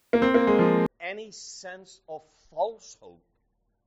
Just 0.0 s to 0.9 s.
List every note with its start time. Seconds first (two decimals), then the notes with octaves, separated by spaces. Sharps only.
0.13 A#3
0.22 C4
0.34 A#3
0.47 G#3
0.59 F3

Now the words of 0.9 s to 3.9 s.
any sense of false hope,